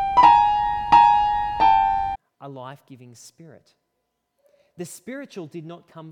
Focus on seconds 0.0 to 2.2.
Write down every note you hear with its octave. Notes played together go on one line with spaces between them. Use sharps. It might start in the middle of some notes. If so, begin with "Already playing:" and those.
Already playing: G5
B5
G#5 A#5
G#5 A#5
G5 A5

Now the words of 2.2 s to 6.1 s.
a life giving spirit. The spiritual did not come